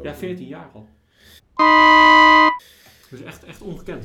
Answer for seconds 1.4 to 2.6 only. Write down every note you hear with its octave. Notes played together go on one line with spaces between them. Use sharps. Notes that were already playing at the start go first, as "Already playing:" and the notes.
D#4 B5 C6